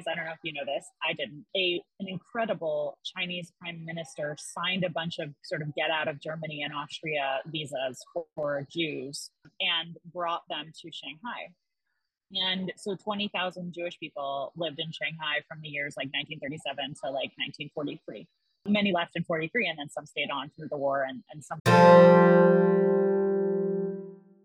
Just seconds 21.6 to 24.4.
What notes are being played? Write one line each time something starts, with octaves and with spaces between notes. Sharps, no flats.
F3 G3 A4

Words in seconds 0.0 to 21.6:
I don't know if you know this. I didn't. A an incredible Chinese prime minister signed a bunch of sort of get out of Germany and Austria visas for Jews and brought them to Shanghai and so 20,000 Jewish people lived in Shanghai from the years like 1937 to like 1943. Many left in 43 and then some stayed on through the war and, and some